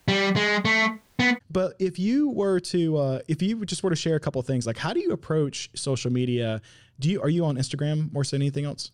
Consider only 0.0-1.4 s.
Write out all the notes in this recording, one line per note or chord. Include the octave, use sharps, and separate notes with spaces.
G3
G#3
A3
B3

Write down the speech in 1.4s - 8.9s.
But if you were to, uh, if you just were to share a couple of things, like how do you approach social media? Do you are you on Instagram more so than anything else?